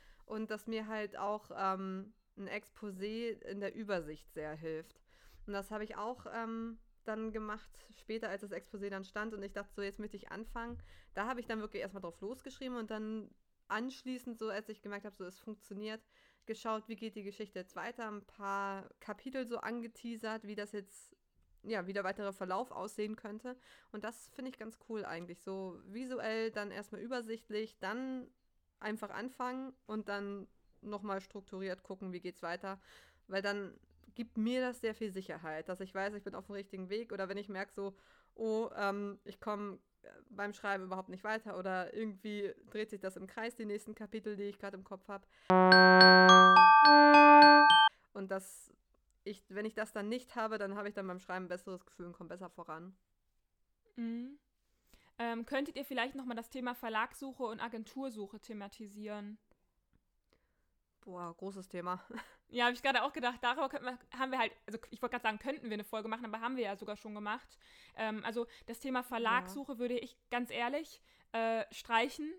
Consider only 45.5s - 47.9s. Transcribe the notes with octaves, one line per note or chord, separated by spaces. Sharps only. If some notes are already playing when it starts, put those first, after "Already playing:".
Already playing: F#3
G6
G6
D6
A5
D4 G6
A5
G6
G7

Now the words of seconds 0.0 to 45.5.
Und dass mir halt auch ähm, ein Exposé in der Übersicht sehr hilft. Und das habe ich auch ähm, dann gemacht, später, als das Exposé dann stand und ich dachte, so jetzt möchte ich anfangen. Da habe ich dann wirklich erstmal drauf losgeschrieben und dann anschließend, so als ich gemerkt habe, so es funktioniert, geschaut, wie geht die Geschichte jetzt weiter, ein paar Kapitel so angeteasert, wie das jetzt, ja, wie der weitere Verlauf aussehen könnte. Und das finde ich ganz cool eigentlich. So visuell, dann erstmal übersichtlich, dann einfach anfangen und dann nochmal strukturiert gucken, wie geht's weiter. Weil dann gibt mir das sehr viel Sicherheit, dass ich weiß, ich bin auf dem richtigen Weg oder wenn ich merke so, oh, ähm, ich komme äh, beim Schreiben überhaupt nicht weiter oder irgendwie dreht sich das im Kreis, die nächsten Kapitel, die ich gerade im Kopf habe.